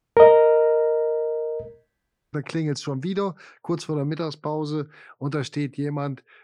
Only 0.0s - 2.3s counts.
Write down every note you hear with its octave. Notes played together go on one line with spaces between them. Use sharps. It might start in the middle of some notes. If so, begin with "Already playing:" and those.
A#4 D#5